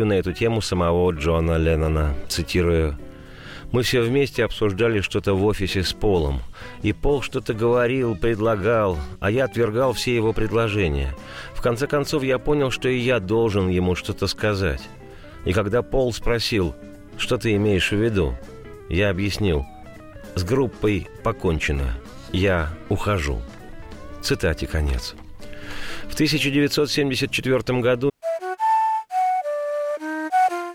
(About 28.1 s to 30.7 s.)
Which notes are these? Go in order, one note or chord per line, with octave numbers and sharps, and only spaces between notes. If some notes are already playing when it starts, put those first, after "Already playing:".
E5
F#4
A5
F#5
D5
D#4
F#5
F4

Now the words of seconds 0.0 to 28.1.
на эту тему самого Джона Леннона. Цитирую. Мы все вместе обсуждали что-то в офисе с Полом. И Пол что-то говорил, предлагал, а я отвергал все его предложения. В конце концов, я понял, что и я должен ему что-то сказать. И когда Пол спросил, что ты имеешь в виду, я объяснил, с группой покончено, я ухожу. Цитате конец. В 1974 году,